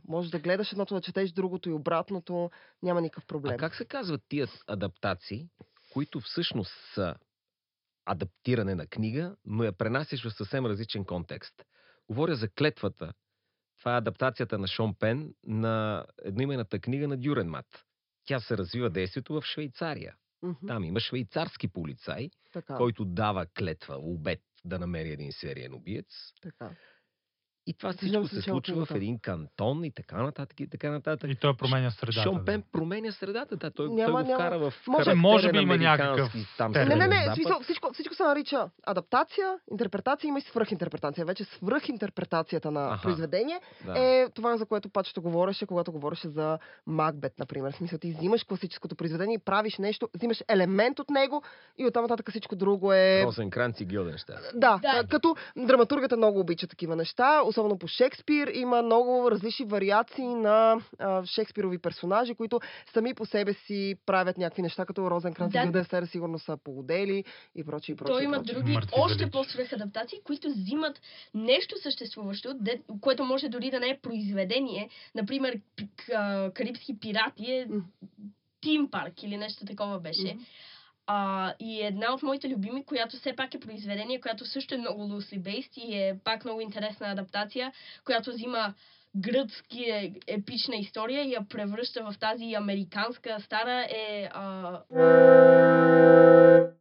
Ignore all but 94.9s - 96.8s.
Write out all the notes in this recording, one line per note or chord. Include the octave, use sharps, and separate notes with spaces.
E3 C4